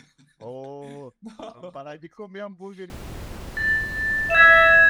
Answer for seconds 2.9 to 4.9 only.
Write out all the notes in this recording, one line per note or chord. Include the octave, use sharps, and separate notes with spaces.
A6
E5 G#6 E7